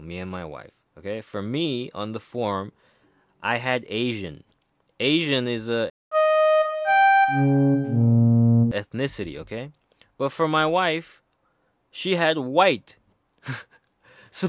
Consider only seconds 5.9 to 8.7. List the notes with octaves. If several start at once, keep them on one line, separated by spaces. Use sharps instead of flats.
D#5
G5
C#3
A#2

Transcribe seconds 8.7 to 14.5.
ethnicity, okay? But for my wife, she had white. so